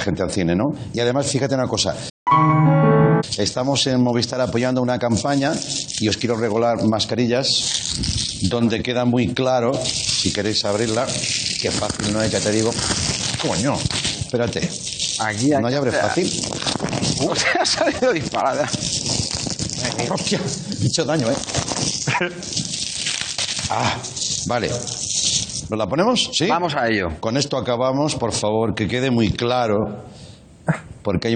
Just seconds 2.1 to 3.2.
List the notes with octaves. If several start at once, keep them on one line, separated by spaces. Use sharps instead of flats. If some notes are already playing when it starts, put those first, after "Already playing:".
B5
D#3 C#6
D#3
C#4
A3
E3